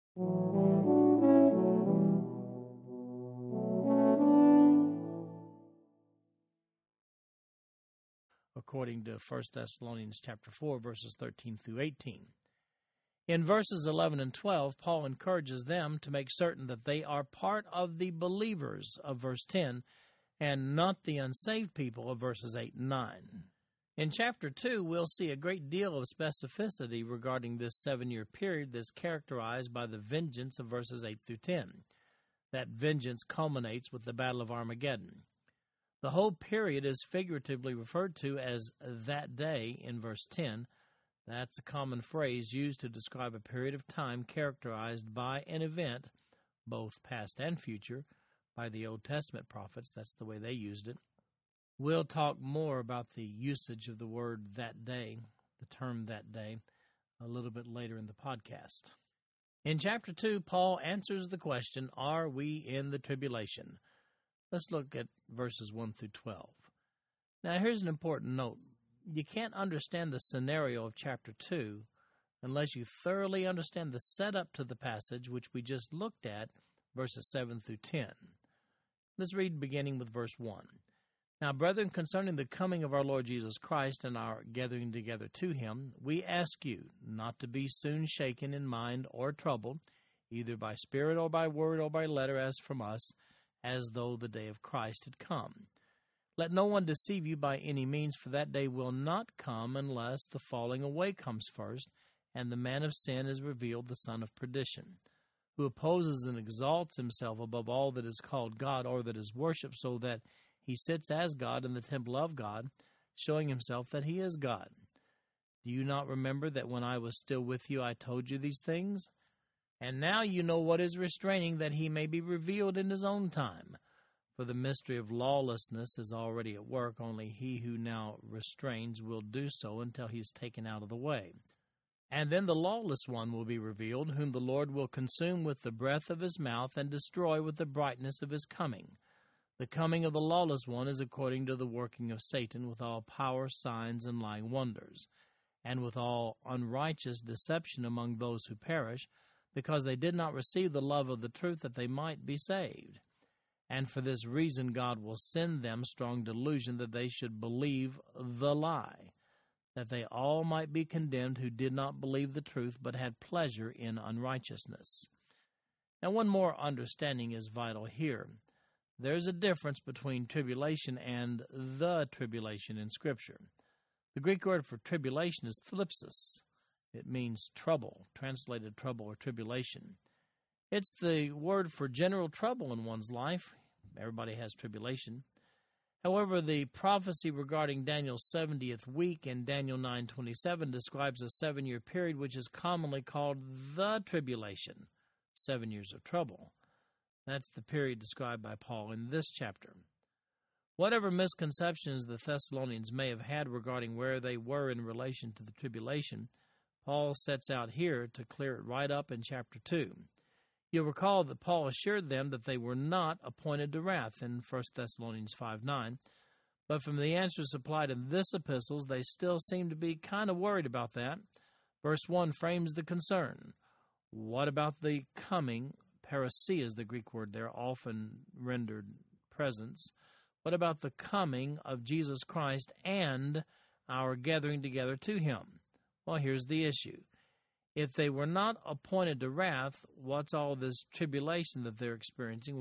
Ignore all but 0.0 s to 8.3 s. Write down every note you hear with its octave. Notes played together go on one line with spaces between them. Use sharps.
A2 E3 F#3
E3 G3
D4 F#4
C#4 E4
B2 F#3 A3
E3 G3
B2
F#3 A3
A3 C#4
A2 E3 B3 D4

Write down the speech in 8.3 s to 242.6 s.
according to 1 Thessalonians chapter 4 verses 13 through 18. In verses 11 and 12, Paul encourages them to make certain that they are part of the believers of verse 10 and not the unsaved people of verses 8 and 9. In chapter 2, we'll see a great deal of specificity regarding this seven year period that's characterized by the vengeance of verses 8 through 10. That vengeance culminates with the Battle of Armageddon. The whole period is figuratively referred to as that day in verse 10. That's a common phrase used to describe a period of time characterized by an event, both past and future, by the Old Testament prophets. That's the way they used it. We'll talk more about the usage of the word that day, the term that day, a little bit later in the podcast. In chapter 2, Paul answers the question Are we in the tribulation? Let's look at verses 1 through 12. Now, here's an important note. You can't understand the scenario of chapter 2 unless you thoroughly understand the setup to the passage which we just looked at, verses 7 through 10. Let's read beginning with verse 1. Now, brethren, concerning the coming of our Lord Jesus Christ and our gathering together to him, we ask you not to be soon shaken in mind or troubled, either by spirit or by word or by letter as from us as though the day of Christ had come. Let no one deceive you by any means, for that day will not come unless the falling away comes first, and the man of sin is revealed, the son of perdition, who opposes and exalts himself above all that is called God or that is worshipped, so that he sits as God in the temple of God, showing himself that he is God. Do you not remember that when I was still with you I told you these things? And now you know what is restraining, that he may be revealed in his own time. For the mystery of lawlessness is already at work, only he who now restrains will do so until he is taken out of the way. And then the lawless one will be revealed, whom the Lord will consume with the breath of his mouth and destroy with the brightness of his coming. The coming of the lawless one is according to the working of Satan, with all power, signs, and lying wonders, and with all unrighteous deception among those who perish because they did not receive the love of the truth that they might be saved. And for this reason, God will send them strong delusion that they should believe the lie, that they all might be condemned who did not believe the truth but had pleasure in unrighteousness. Now, one more understanding is vital here. There's a difference between tribulation and the tribulation in Scripture. The Greek word for tribulation is thlipsis, it means trouble, translated trouble or tribulation. It's the word for general trouble in one's life. Everybody has tribulation. However, the prophecy regarding Daniel's 70th week in Daniel 9:27 describes a 7-year period which is commonly called the tribulation, 7 years of trouble. That's the period described by Paul in this chapter. Whatever misconceptions the Thessalonians may have had regarding where they were in relation to the tribulation, Paul sets out here to clear it right up in chapter 2. You'll recall that Paul assured them that they were not appointed to wrath in 1 Thessalonians 5 9. But from the answers supplied in this epistle, they still seem to be kind of worried about that. Verse 1 frames the concern. What about the coming? Parousia is the Greek word there, often rendered presence. What about the coming of Jesus Christ and our gathering together to him? Well, here's the issue if they were not appointed to wrath, what's all this tribulation that they're experiencing?